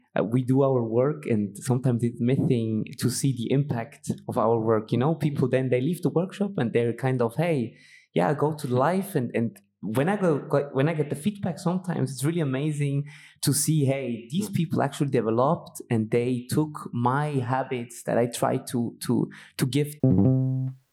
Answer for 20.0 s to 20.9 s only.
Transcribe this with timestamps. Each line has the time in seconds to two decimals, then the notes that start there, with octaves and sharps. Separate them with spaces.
20.04 C3
20.11 F#2
20.18 G2
20.25 C3